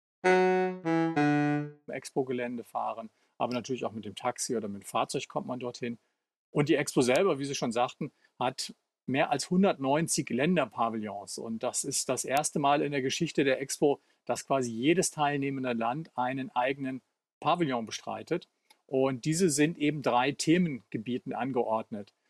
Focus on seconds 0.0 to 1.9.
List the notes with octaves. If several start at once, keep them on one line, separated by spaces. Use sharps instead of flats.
F#3
E3
D3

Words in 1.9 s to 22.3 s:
Expo-Gelände fahren. Aber natürlich auch mit dem Taxi oder mit dem Fahrzeug kommt man dorthin. Und die Expo selber, wie Sie schon sagten, hat mehr als 190 Länderpavillons. Und das ist das erste Mal in der Geschichte der Expo, dass quasi jedes teilnehmende Land einen eigenen Pavillon bestreitet. Und diese sind eben drei Themengebieten angeordnet.